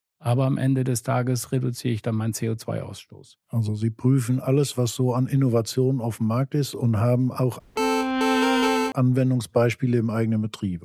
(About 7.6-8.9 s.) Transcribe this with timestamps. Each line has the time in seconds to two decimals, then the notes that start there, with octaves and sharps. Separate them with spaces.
7.77 C4 A4
8.20 A4
8.42 A#4
8.63 A4